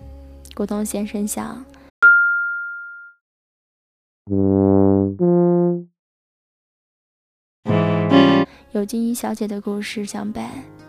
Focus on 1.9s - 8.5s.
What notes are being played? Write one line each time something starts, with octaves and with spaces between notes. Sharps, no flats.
F6
G2
F3
G#2 E3
G3 C#4 F4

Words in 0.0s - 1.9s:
果冻先生想，